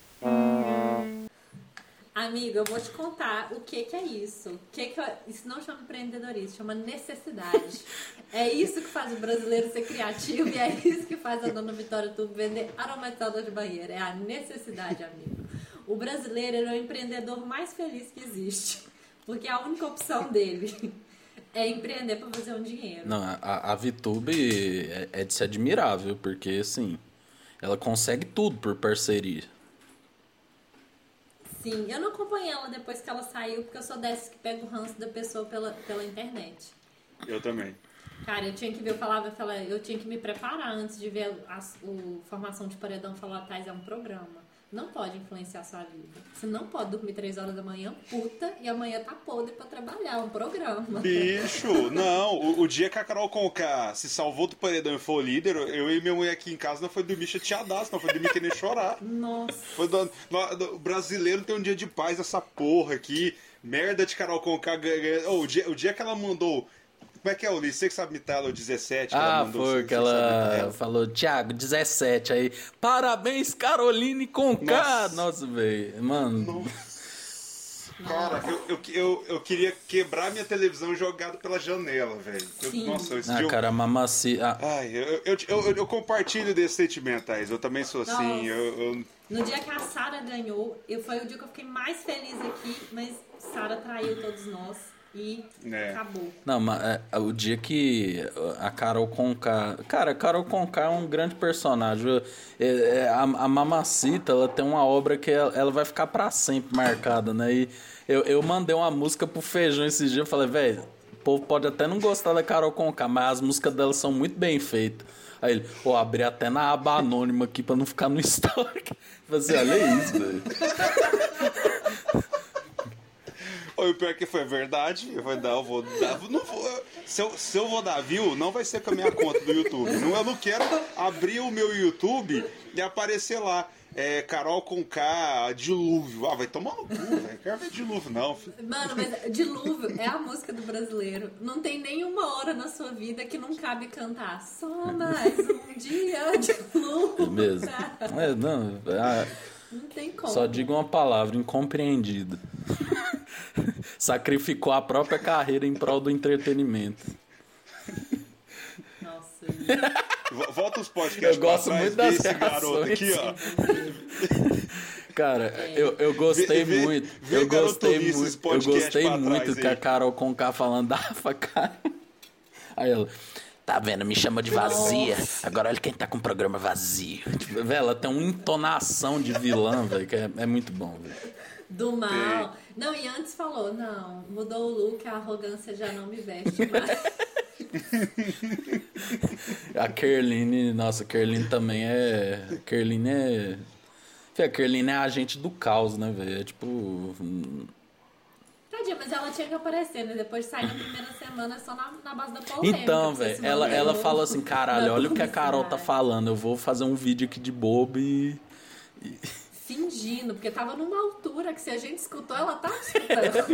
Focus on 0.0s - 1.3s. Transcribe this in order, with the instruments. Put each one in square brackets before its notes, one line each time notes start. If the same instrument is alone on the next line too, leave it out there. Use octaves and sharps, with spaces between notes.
[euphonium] B2 [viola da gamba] A#3
[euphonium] A#2 [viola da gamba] A3